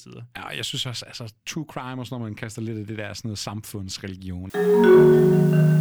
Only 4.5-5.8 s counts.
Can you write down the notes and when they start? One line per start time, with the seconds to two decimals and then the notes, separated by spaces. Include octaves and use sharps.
4.54 F#3 G#4
4.74 A#3
4.84 F#4
4.94 D#3
5.14 F#3
5.33 D#3
5.53 D#3